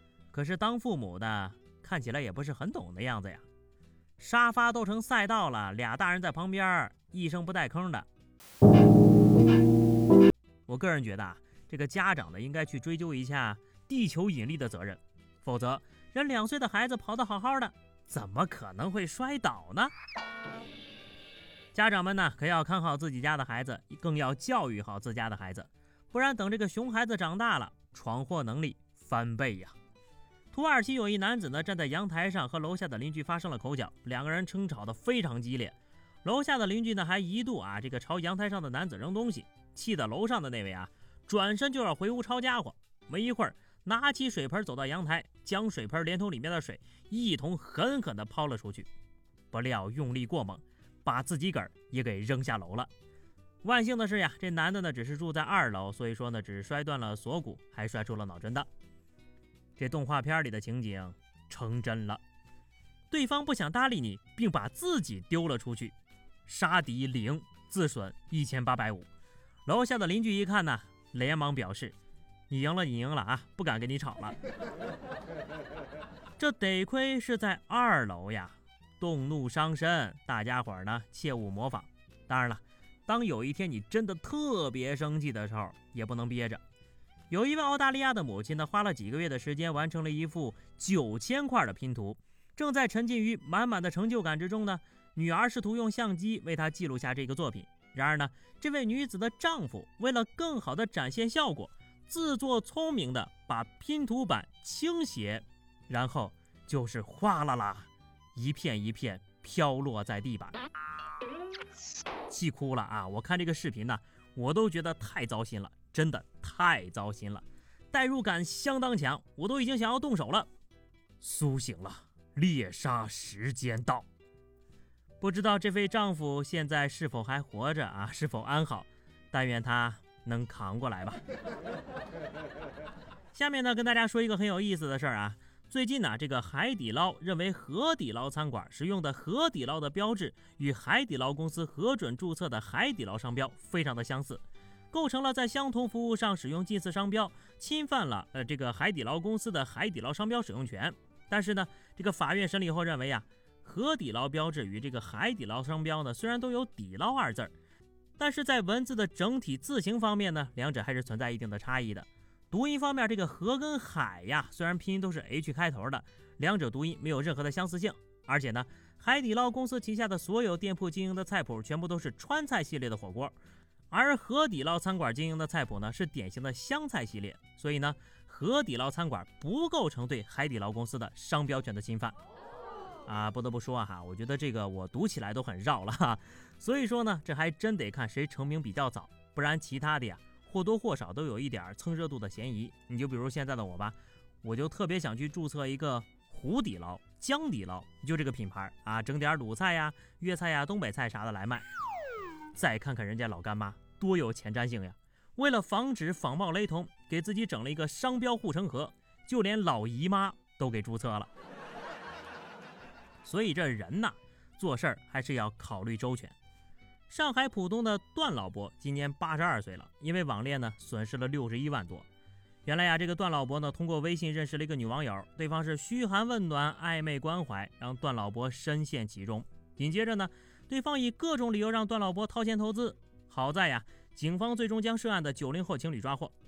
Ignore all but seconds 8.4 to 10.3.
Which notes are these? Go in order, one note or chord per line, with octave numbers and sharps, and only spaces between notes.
A#1 G#2 D#3 G#3
A#2 A#3 E4
G3 B3 E4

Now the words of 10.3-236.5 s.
我个人觉得啊，这个家长呢应该去追究一下地球引力的责任，否则人两岁的孩子跑得好好的，怎么可能会摔倒呢？家长们呢，可要看好自己家的孩子，更要教育好自家的孩子，不然等这个熊孩子长大了，闯祸能力翻倍呀。土耳其有一男子呢，站在阳台上和楼下的邻居发生了口角，两个人争吵的非常激烈。楼下的邻居呢，还一度啊，这个朝阳台上的男子扔东西，气得楼上的那位啊，转身就要回屋抄家伙。没一会儿，拿起水盆走到阳台，将水盆连同里面的水一同狠狠地抛了出去。不料用力过猛，把自己个儿也给扔下楼了。万幸的是呀，这男的呢只是住在二楼，所以说呢只摔断了锁骨，还摔出了脑震荡。这动画片里的情景成真了，对方不想搭理你，并把自己丢了出去，杀敌零，自损一千八百五。楼下的邻居一看呢，连忙表示：“你赢了，你赢了啊，不敢跟你吵了。”这得亏是在二楼呀，动怒伤身，大家伙儿呢切勿模仿。当然了。当有一天你真的特别生气的时候，也不能憋着。有一位澳大利亚的母亲呢，花了几个月的时间完成了一幅九千块的拼图，正在沉浸于满满的成就感之中呢。女儿试图用相机为她记录下这个作品，然而呢，这位女子的丈夫为了更好的展现效果，自作聪明的把拼图板倾斜，然后就是哗啦啦，一片一片飘落在地板。气哭了啊！我看这个视频呢，我都觉得太糟心了，真的太糟心了，代入感相当强，我都已经想要动手了。苏醒了，猎杀时间到。不知道这位丈夫现在是否还活着啊？是否安好？但愿他能扛过来吧。下面呢，跟大家说一个很有意思的事儿啊。最近呢，这个海底捞认为河底捞餐馆使用的河底捞的标志与海底捞公司核准注册的海底捞商标非常的相似，构成了在相同服务上使用近似商标，侵犯了呃这个海底捞公司的海底捞商标使用权。但是呢，这个法院审理后认为啊，河底捞标志与这个海底捞商标呢，虽然都有底捞二字儿，但是在文字的整体字形方面呢，两者还是存在一定的差异的。读音方面，这个河跟海呀，虽然拼音都是 H 开头的，两者读音没有任何的相似性。而且呢，海底捞公司旗下的所有店铺经营的菜谱全部都是川菜系列的火锅，而河底捞餐馆经营的菜谱呢是典型的湘菜系列。所以呢，河底捞餐馆不构成对海底捞公司的商标权的侵犯。啊，不得不说哈，我觉得这个我读起来都很绕了哈。所以说呢，这还真得看谁成名比较早，不然其他的呀。或多或少都有一点蹭热度的嫌疑。你就比如现在的我吧，我就特别想去注册一个湖底捞、江底捞，就这个品牌啊，整点鲁菜呀、粤菜呀、东北菜啥的来卖。再看看人家老干妈，多有前瞻性呀！为了防止仿冒雷同，给自己整了一个商标护城河，就连老姨妈都给注册了。所以这人呐，做事儿还是要考虑周全。上海浦东的段老伯今年八十二岁了，因为网恋呢损失了六十一万多。原来呀，这个段老伯呢通过微信认识了一个女网友，对方是嘘寒问暖、暧昧关怀，让段老伯深陷其中。紧接着呢，对方以各种理由让段老伯掏钱投资。好在呀，警方最终将涉案的九零后情侣抓获。